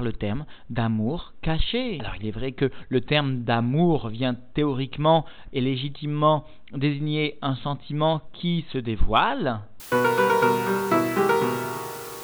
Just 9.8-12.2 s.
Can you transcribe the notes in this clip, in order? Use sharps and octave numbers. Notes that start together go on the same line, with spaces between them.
B2 B4
A#4
G3 B4
A#4
B2 A#4
G3
B2 E4
G#3 G4
A#4
B2